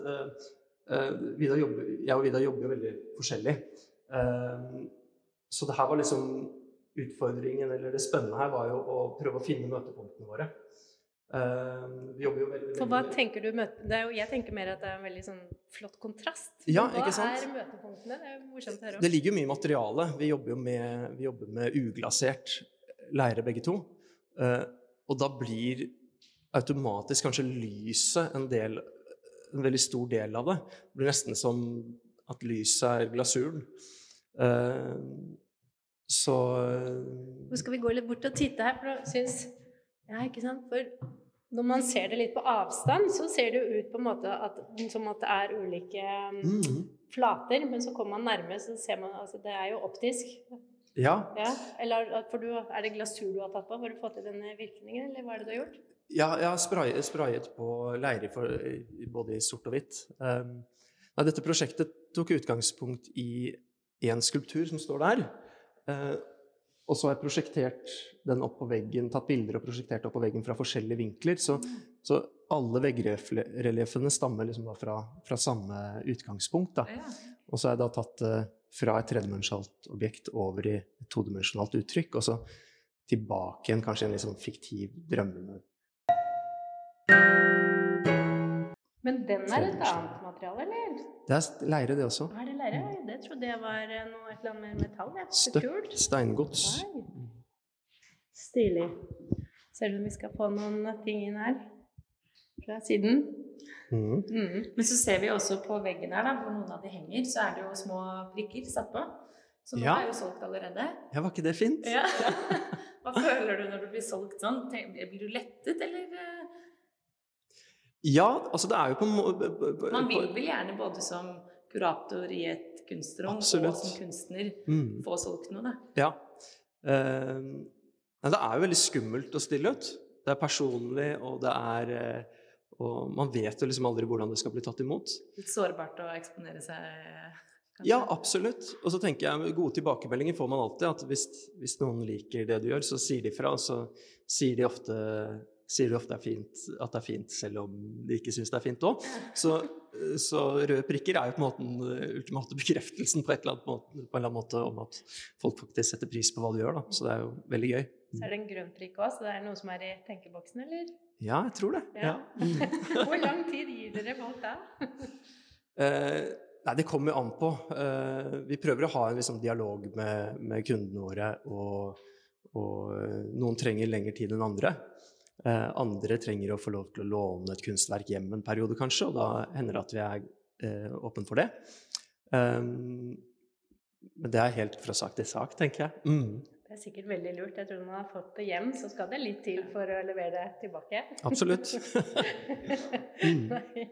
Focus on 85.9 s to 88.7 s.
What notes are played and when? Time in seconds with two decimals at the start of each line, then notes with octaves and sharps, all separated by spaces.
86.09 F5
87.09 F3 G3 G6 A#6
88.06 E3 G#4 C#5